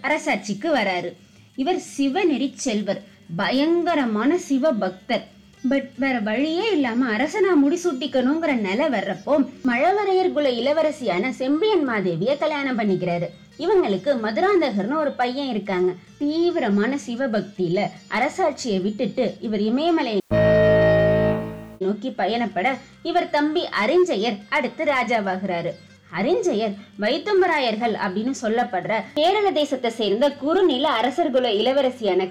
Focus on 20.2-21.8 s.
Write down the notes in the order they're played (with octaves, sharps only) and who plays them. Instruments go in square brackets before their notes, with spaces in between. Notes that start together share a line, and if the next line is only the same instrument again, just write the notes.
[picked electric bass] A1 A2 [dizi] D#5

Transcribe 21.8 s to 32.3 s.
நோக்கி பயணப்பட இவர் தம்பி அரிஞ்சயர் அடுத்து ராஜாவாகிறாரு. அரிஞ்சயர் வைத்தம்பராயர்கள் அப்படின்னு சொல்லப்படுற கேரள தேசத்தை சேர்ந்த குறுநில அரசர்குல இளவரசியான